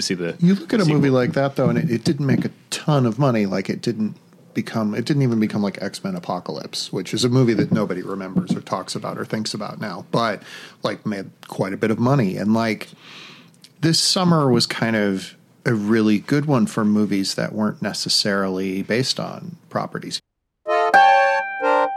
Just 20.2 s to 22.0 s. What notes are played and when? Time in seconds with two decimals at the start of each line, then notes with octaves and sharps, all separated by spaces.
20.68 F4 A4 D#5
20.94 C#5 G5 A5
21.62 D4 A#4 C5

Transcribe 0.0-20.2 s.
see the. You look at a sequel. movie like that though, and it, it didn't make a ton of money. Like it didn't become, it didn't even become like X Men Apocalypse, which is a movie that nobody remembers or talks about or thinks about now, but like made quite a bit of money. And like this summer was kind of a really good one for movies that weren't necessarily based on properties,